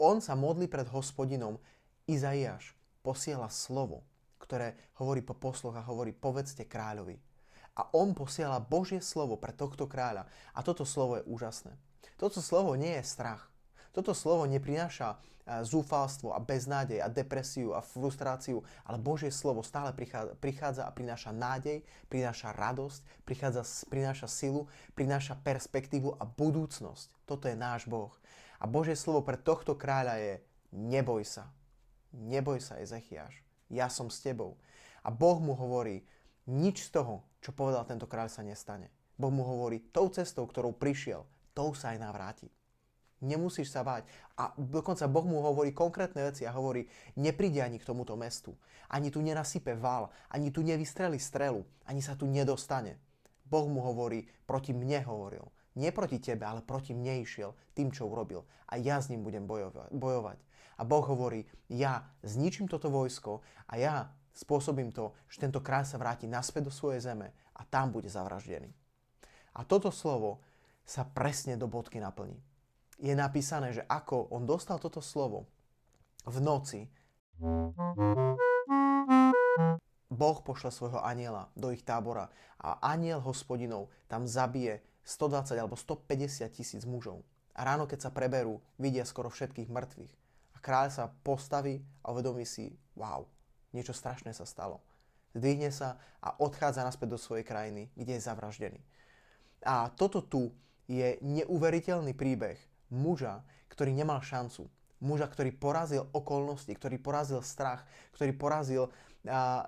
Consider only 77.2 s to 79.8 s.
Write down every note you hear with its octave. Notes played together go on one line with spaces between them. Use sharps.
E2
F3
G#2
C3
B4
C#4
C4
B4
E3